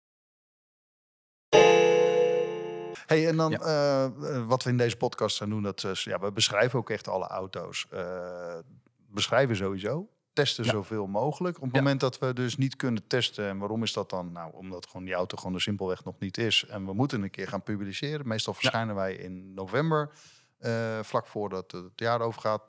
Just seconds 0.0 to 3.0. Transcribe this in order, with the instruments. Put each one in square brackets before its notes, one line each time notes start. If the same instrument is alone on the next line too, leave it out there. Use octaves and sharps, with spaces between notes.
[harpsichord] D3 F3 G#3 [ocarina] B4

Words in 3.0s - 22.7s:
Hey, en dan Ja. wat we in deze podcast gaan doen, dat is, ja, we beschrijven ook echt alle auto's. Beschrijven sowieso. Testen Ja. zoveel mogelijk. Op het Ja. moment dat we dus niet kunnen testen. En waarom is dat dan? Nou, omdat gewoon die auto gewoon er simpelweg nog niet is. En we moeten een keer gaan publiceren. Meestal verschijnen wij in november. eh, vlak voordat het jaar overgaat.